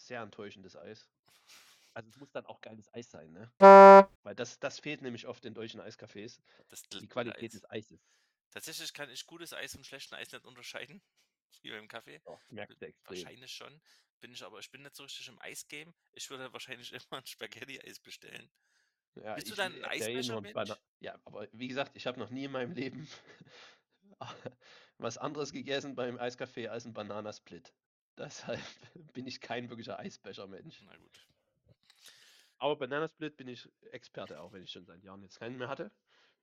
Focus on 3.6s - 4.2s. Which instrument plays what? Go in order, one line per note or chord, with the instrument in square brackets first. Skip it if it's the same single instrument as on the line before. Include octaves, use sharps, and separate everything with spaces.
[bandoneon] G3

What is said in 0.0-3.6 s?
Sehr enttäuschendes Eis. Also, es muss dann auch geiles Eis sein, ne?